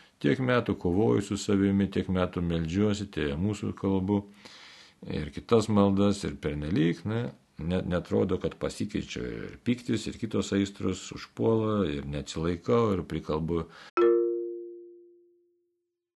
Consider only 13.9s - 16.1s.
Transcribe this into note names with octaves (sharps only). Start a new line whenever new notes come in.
F4 A#4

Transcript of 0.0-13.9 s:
tiek metų kovoju su savimi, tiek metų melžiuosi, tai mūsų kalbu ir kitas maldas ir pernelyg, ne, net netrodo, kad pasikeičiu ir piktis, ir kitos aistros užpuola, ir neatsilaikau, ir prikalbu